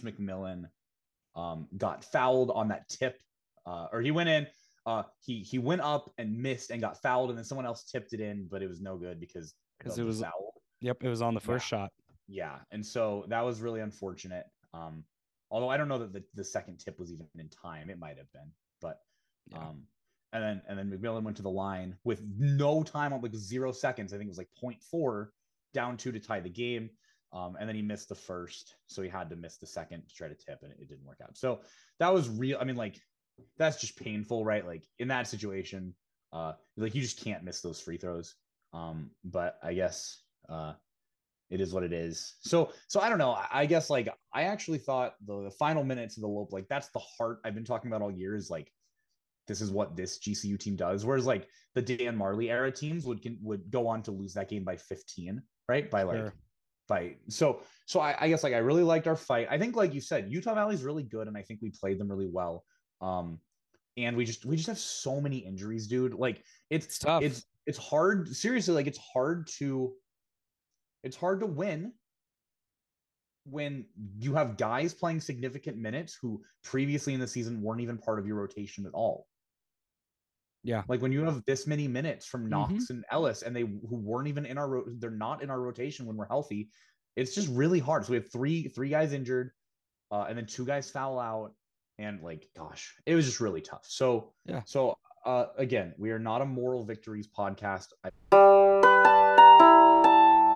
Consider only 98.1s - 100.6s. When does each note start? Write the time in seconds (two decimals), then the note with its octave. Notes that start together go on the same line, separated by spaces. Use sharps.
98.32 G3
98.83 B4
99.05 A5
99.38 A#5
99.59 E4
100.04 A5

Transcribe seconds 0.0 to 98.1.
McMillan um, got fouled on that tip, uh, or he went in. Uh, he he went up and missed and got fouled, and then someone else tipped it in, but it was no good because because it was foul. Yep, it was on the first yeah. shot. Yeah, and so that was really unfortunate. Um, although I don't know that the, the second tip was even in time. It might have been, but yeah. um, and then and then McMillan went to the line with no time on like zero seconds. I think it was like 0.4 down two to tie the game. Um, and then he missed the first, so he had to miss the second to try to tip, and it, it didn't work out. So that was real. I mean, like that's just painful, right? Like in that situation, uh, like you just can't miss those free throws. Um, but I guess uh, it is what it is. So, so I don't know. I, I guess like I actually thought the, the final minutes of the lope, like that's the heart I've been talking about all year. Is like this is what this GCU team does. Whereas like the Dan Majerle era teams would can, would go on to lose that game by 15, right? By like sure fight. So so I, I, guess like I really liked our fight. I think like you said, Utah Valley's really good, and I think we played them really well. Um, and we just we just have so many injuries, dude. Like it's, it's tough. It's it's hard. Seriously, like it's hard to it's hard to win when you have guys playing significant minutes who previously in the season weren't even part of your rotation at all. Yeah. Like when you have this many minutes from Knox mm-hmm. and Ellis and they who weren't even in our ro- they're not in our rotation when we're healthy. It's just really hard. So we have three three guys injured uh, and then two guys foul out and like gosh, it was just really tough. So yeah. So uh, again, we are not a moral victories podcast. I